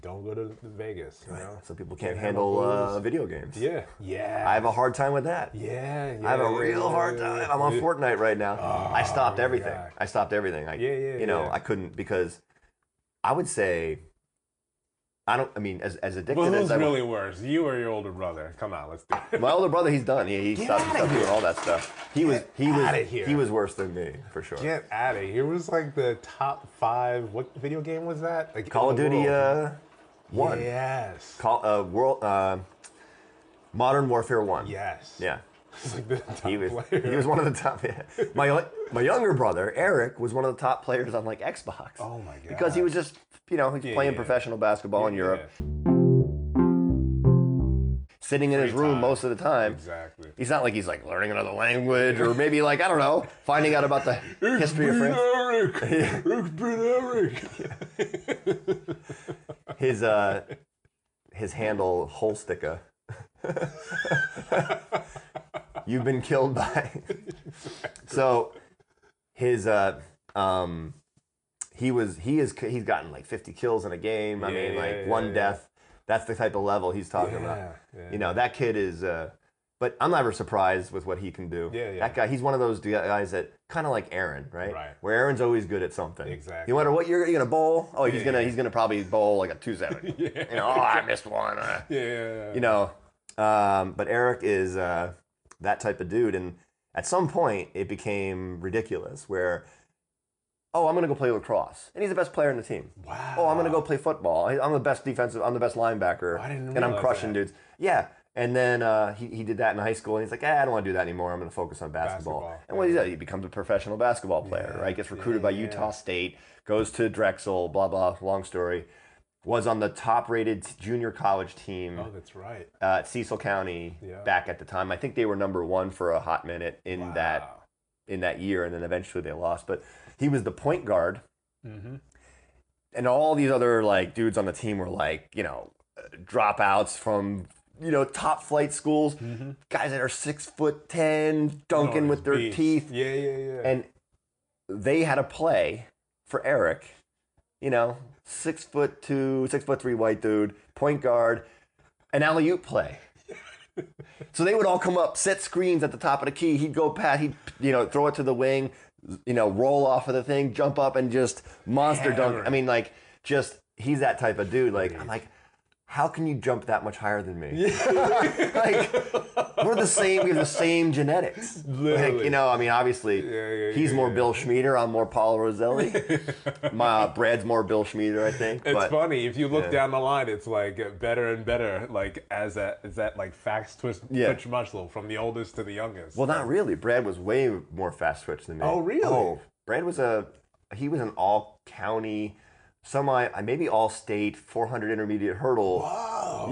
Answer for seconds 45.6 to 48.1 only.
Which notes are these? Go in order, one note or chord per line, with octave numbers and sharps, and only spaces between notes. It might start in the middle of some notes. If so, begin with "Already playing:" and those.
Already playing: D2
C3 F3
D2
C3 F3
C2
C3 F3
C2